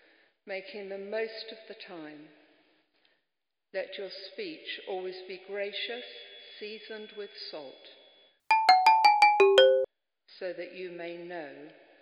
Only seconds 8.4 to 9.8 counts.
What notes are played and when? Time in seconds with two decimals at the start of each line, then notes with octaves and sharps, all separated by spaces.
8.51 A5
8.69 F#5
8.86 A5
9.05 G#5
9.22 G#5
9.40 G4
9.58 C5